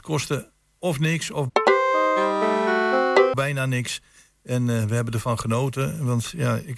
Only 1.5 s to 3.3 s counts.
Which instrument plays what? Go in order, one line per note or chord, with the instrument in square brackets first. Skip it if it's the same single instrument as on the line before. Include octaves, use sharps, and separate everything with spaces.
[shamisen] A4
[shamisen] G4 B4 [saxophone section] C5
[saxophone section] D#4
G3
A3
F#4
C4
[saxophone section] C4 [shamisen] G4 B4